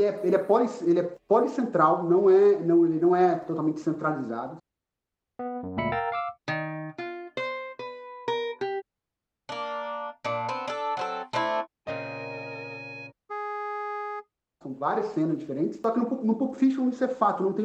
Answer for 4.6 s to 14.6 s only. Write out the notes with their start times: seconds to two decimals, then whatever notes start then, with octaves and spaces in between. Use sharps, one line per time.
5.39 B3
5.63 F#2
5.77 D2 A#2 G#3 E5 B5 C#7
5.92 A#4 F5 G5 A#5 E6 A6
6.12 F5 D6 E6
6.48 D#3
6.98 F4
7.37 C5
7.79 B4
8.28 A#4
8.61 G4
9.49 A#3 D4
10.24 A#2 D4
10.49 B3 C4
10.68 D4 A4
10.97 F#3 C4 A4
11.33 A3 C4 D4 E4
11.87 A#2 C#3 C4 A#4 D#5 G#5
13.30 G#4